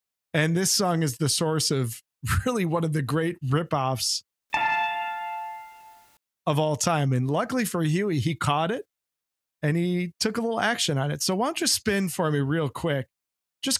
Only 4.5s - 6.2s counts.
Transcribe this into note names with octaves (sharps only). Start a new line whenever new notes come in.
F5 A5